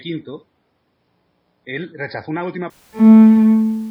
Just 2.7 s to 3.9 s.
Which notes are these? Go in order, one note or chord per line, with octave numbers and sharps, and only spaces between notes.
A3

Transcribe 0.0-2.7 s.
V, él rechazó una última